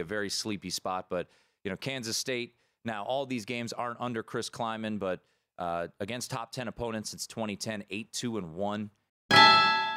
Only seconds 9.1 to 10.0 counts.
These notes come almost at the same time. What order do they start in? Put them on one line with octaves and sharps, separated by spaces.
G#5 E5 A5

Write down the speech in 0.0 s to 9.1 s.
a very sleepy spot. But you know, Kansas State. Now, all these games aren't under Chris Klieman, but uh, against top 10 opponents since 2010, 8 2 and 1